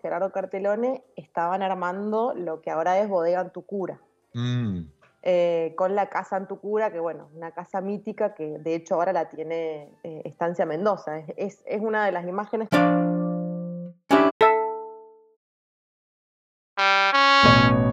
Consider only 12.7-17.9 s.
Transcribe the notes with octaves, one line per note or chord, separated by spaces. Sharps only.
F3 D4 D5 F5
C#4 D4 E4 G4 E5
A4 E5
G3
C#4
A1 B2 C#5